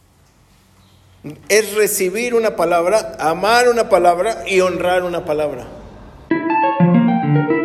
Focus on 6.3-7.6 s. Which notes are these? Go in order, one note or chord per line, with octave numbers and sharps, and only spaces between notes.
E4
A5
C#5
F3
A#3
G5
D3
A#4
E4